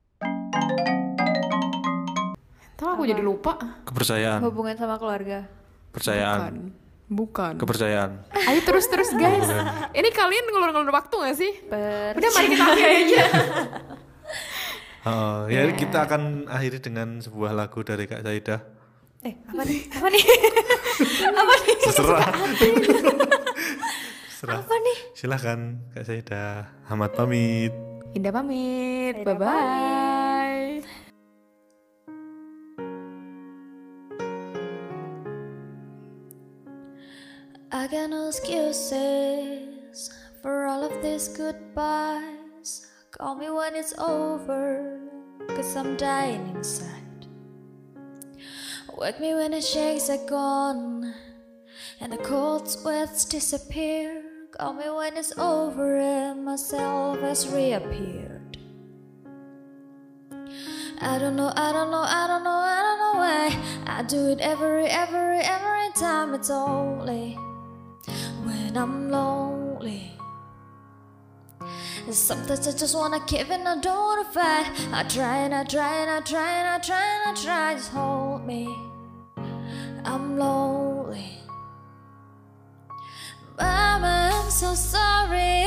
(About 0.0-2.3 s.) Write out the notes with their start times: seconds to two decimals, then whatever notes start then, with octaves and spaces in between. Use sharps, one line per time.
0.21 F#3 A#3 C#4
0.53 D#3 F#3 A#3 C#4 G#5
0.62 A#5
0.69 C5
0.78 F5
0.86 F#3 C4 F#5
1.18 F3 A#3 C#4 F#5
1.27 D#5
1.35 C#5
1.43 A#5
1.51 F#3 C4 C6
1.62 A#5
1.73 A#5
1.84 F3 C4 C6
2.08 A#5
2.16 F#3 C6